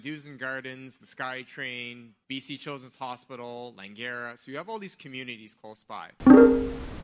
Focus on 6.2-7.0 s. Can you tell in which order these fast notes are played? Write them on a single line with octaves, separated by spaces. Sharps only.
C4 D4 G#4 A#4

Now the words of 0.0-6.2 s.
Dusen Gardens, the SkyTrain, BC Children's Hospital, Langara. So you have all these communities close by.